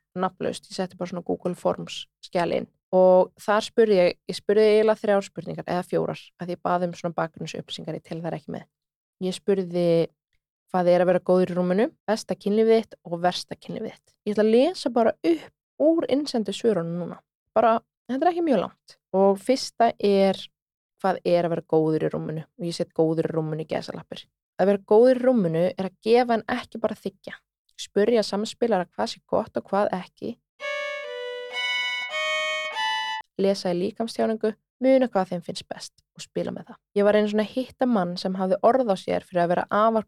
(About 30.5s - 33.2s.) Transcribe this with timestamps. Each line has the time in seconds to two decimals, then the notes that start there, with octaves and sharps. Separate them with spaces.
30.60 C#5 D5
31.06 B4
31.52 F#5 B5
32.11 D#5 C#6
32.72 A5 B5